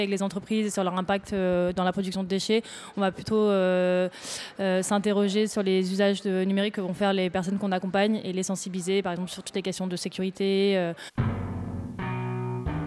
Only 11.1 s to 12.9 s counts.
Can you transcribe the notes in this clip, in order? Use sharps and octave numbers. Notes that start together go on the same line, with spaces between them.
F1 F#2 A2 B3
B2 F#3
D#2 D#3 D4